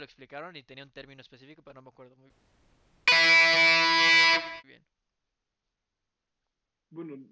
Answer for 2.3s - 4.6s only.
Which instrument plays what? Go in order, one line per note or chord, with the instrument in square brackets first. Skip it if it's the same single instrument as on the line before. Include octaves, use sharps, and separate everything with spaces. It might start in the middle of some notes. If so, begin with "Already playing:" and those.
[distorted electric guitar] E4 B4